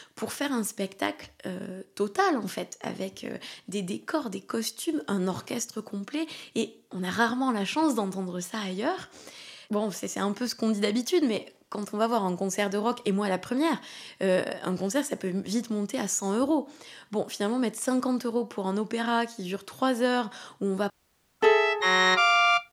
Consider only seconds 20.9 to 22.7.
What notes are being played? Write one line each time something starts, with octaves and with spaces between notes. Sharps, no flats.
G#4 A4 E5
F#3 C6 A#6
F5 D6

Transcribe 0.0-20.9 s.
pour faire un spectacle euh, total en fait avec euh, des décors, des costumes, un orchestre complet et on a rarement la chance d'entendre ça ailleurs. Bon, c'est un peu ce qu'on dit d'habitude, mais quand on va voir un concert de rock, et moi la première, euh, un concert ça peut vite monter à 100 euros. Bon, finalement, mettre 50 euros pour un opéra qui dure 3 heures, où on va